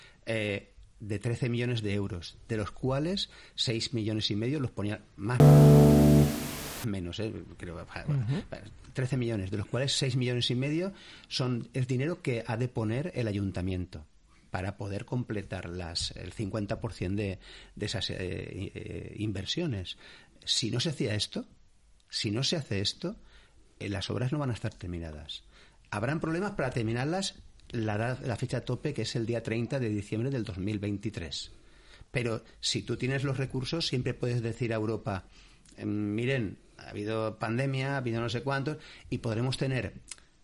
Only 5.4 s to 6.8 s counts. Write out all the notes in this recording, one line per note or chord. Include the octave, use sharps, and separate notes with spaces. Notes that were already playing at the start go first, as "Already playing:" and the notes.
Already playing: D2 D3 B3